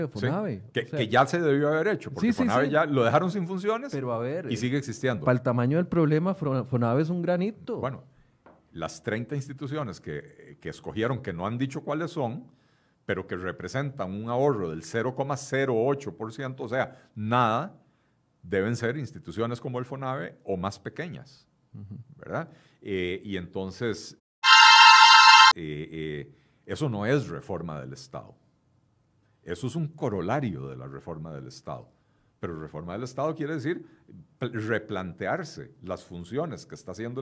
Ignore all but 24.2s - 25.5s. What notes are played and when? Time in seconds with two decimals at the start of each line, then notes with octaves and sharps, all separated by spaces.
24.42 A5 A#5 C6 E6 F6 G6